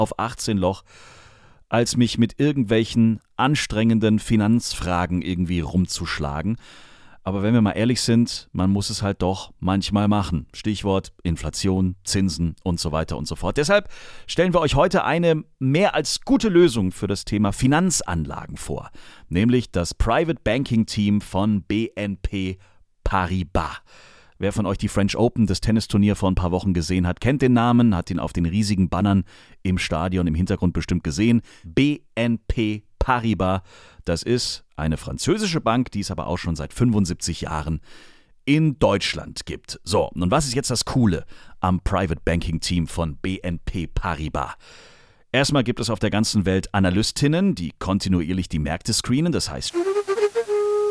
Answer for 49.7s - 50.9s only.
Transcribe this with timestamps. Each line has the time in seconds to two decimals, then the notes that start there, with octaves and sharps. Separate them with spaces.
49.74 F4
49.84 G4
49.94 G#4
50.08 G4
50.16 A#4
50.20 G#4
50.35 A#4
50.47 G#4